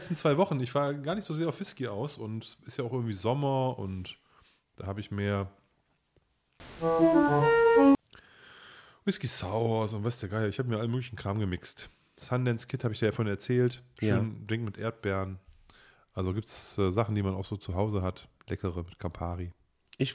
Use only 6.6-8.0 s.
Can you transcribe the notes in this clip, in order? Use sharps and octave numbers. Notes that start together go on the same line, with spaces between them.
E3
E4
D4
D3
A#4
A#4
C#4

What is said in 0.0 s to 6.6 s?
letzten zwei Wochen, ich war gar nicht so sehr auf Whisky aus und es ist ja auch irgendwie Sommer und da habe ich mehr